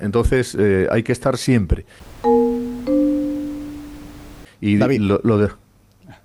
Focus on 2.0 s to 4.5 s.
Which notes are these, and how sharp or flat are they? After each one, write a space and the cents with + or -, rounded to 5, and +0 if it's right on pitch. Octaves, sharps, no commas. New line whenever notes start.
B3 -5 A#4 +0 G#5 +15
D4 +0 C5 +0